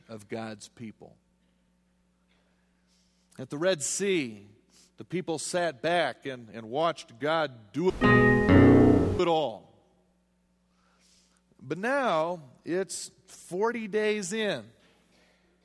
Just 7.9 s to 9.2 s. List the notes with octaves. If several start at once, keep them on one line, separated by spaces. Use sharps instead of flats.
B2 G#3 D#5
B1 F#2